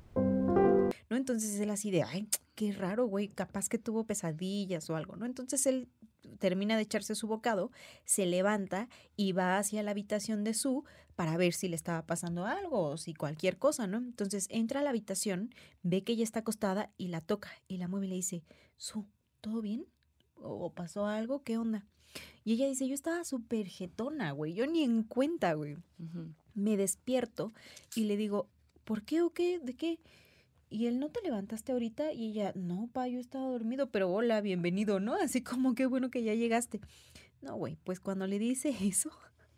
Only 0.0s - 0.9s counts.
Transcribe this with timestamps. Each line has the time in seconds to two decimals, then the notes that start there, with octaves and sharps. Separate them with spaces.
0.16 G2 C4 C5
0.48 F4
0.56 G4
0.64 B3 F4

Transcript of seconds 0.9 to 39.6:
¿no? Entonces él así de, ay, qué raro, güey, capaz que tuvo pesadillas o algo, ¿no? Entonces él termina de echarse su bocado, se levanta y va hacia la habitación de su para ver si le estaba pasando algo o si cualquier cosa, ¿no? Entonces entra a la habitación, ve que ella está acostada y la toca y la mueve y le dice, Su, ¿todo bien? ¿O pasó algo? ¿Qué onda? Y ella dice, yo estaba súper jetona, güey, yo ni en cuenta, güey. Me despierto y le digo, ¿por qué o qué? ¿De qué? Y él, ¿no te levantaste ahorita? Y ella, no, pa, yo estaba dormido, pero hola, bienvenido, ¿no? Así como, qué bueno que ya llegaste. No, güey, pues cuando le dice eso,